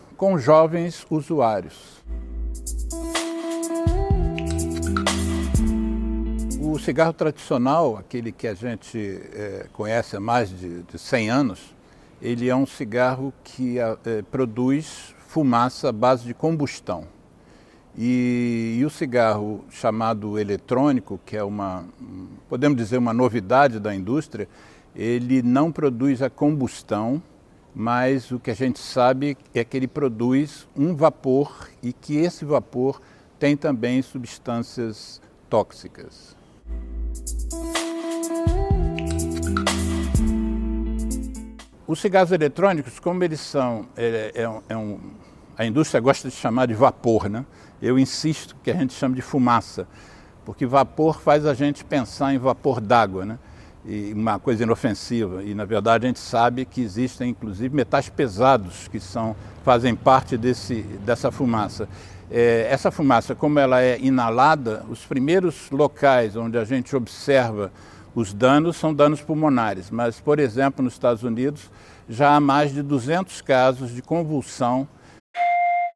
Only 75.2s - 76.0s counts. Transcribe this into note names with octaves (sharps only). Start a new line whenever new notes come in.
F5